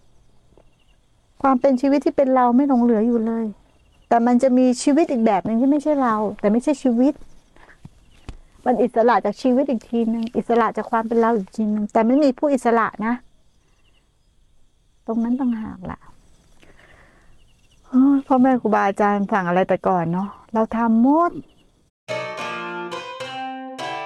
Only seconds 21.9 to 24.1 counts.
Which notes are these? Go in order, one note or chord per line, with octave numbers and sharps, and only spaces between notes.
F#3 D#4 A4 D5
F3 A#3 D4 F4
B4 C5
C4
D3 E4 G4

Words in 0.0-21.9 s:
ความเป็นชีวิตที่เป็นเราไม่หลงเหลืออยู่เลยแต่มันจะมีชีวิตอีกแบบหนึ่งที่ไม่ใช่เรา แต่ไม่ใช่ชีวิตมันอิสระจากชีวิตอีกทีหนึ่งอิสระจากความเป็นเราอีกทีหนึ่งแต่ไม่มีผู้อิสระนะตรงนั้นต่างหากล่ะพ่อแม่ครูบาอาจารย์สั่งอะไรแต่ก่อนเนาะเราทำหมด